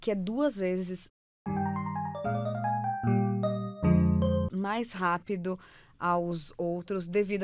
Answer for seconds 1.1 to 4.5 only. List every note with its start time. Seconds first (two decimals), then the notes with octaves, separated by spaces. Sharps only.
1.46 G2 D#3 G3 G#5
1.57 G5
1.66 A#5
1.76 C6
1.86 A#5
1.96 G#5
2.05 A#5
2.15 D5
2.24 A#2 G#3 F5
2.35 D5
2.45 D#5
2.55 F5
2.64 G#5
2.84 G5
3.03 A#2 G3
3.43 D#5
3.83 F2 D3 F3 G#3
4.22 C5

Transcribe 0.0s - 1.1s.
que é duas vezes